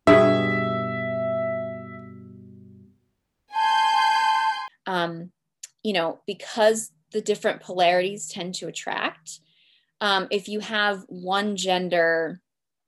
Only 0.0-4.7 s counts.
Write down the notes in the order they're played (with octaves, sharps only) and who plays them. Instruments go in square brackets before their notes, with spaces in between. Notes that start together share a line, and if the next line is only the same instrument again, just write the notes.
[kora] G2 B2 G#4 [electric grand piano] E5
[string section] G#5 C6 G6 [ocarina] A5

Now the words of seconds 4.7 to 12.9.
um, you know, because the different polarities tend to attract. Um, if you have one gender